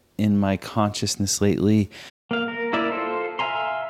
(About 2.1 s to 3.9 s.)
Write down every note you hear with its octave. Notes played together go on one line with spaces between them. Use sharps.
A#3 F5
A#4
A#3 E4 A#4 D5 E5
F4 A4 C5
E5 F5 G#5 A#5 C6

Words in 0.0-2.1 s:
in my consciousness lately,